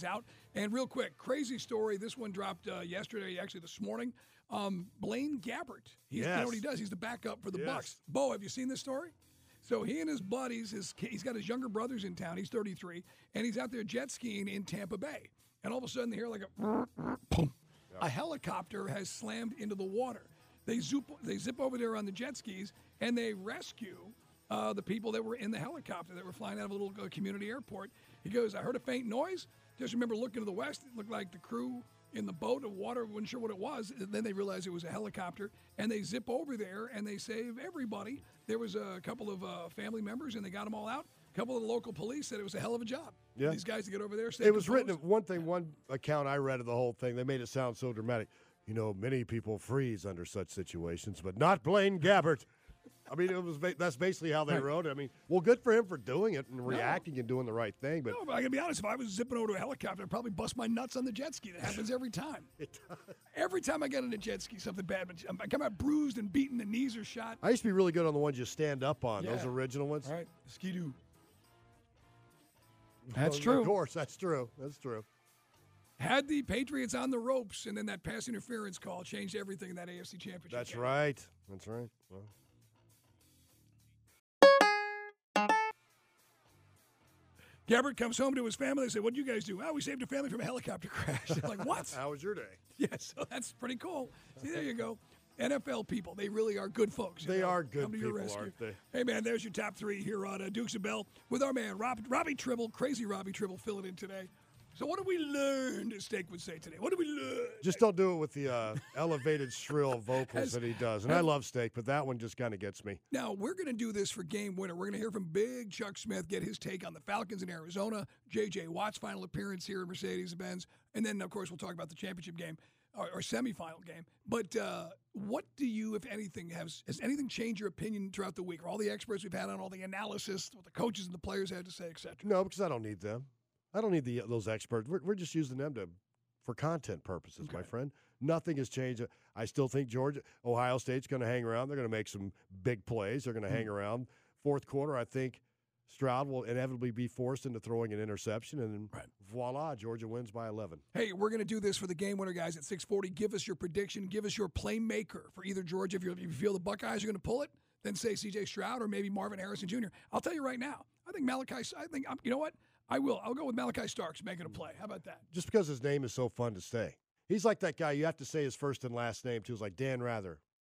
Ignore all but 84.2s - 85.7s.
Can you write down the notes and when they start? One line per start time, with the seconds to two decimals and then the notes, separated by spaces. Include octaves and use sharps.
84.42 C#5
84.61 G#4
85.36 G#3
85.49 A4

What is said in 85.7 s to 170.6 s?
Gabbert comes home to his family. They say, "What would you guys do?" Oh, we saved a family from a helicopter crash. They're like, what? how was your day? yeah, so that's pretty cool. See, there you go. NFL people, they really are good folks. They know, are good come to your people, rescue. aren't they? Hey, man, there's your top three here on uh, Dukes of Bell with our man, Rob, Robbie Tribble, crazy Robbie Tribble, filling in today. So, what did we learn, as Steak would say today? What did we learn? Just don't do it with the uh, elevated, shrill vocals Has- that he does. And I love Steak, but that one just kind of gets me. Now, we're going to do this for game winner. We're going to hear from Big Chuck Smith, get his take on the Falcons in Arizona, J.J. Watt's final appearance here at Mercedes Benz. And then, of course, we'll talk about the championship game or, or semifinal game. But uh, what do you, if anything, has, has anything changed your opinion throughout the week? Or all the experts we've had on, all the analysis, what the coaches and the players had to say, etc.? No, because I don't need them. I don't need the those experts. We're, we're just using them to for content purposes, my friend. Nothing has changed. I still think Georgia, Ohio State's going to hang around. They're going to make some big plays. They're going to Hmm. hang around. Fourth quarter, I think Stroud will inevitably be forced into throwing an interception, and then voila, Georgia wins by 11. Hey, we're going to do this for the game winner, guys, at 640. Give us your prediction. Give us your playmaker for either Georgia. If, if you feel the Buckeyes are going to pull it, then say C.J. Stroud or maybe Marvin Harrison Jr. I'll tell you right now, I think Malaki, I think, um, you know what? I will. I'll go with Malaki Starks making a play. How about that? Just because his name is so fun to say. He's like that guy. You have to say his first and last name too. It's like Dan Rather,